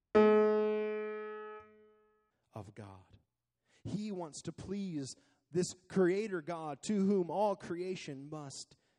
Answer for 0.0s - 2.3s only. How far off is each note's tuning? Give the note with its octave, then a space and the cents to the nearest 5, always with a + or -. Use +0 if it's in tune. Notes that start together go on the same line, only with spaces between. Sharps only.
G#3 +45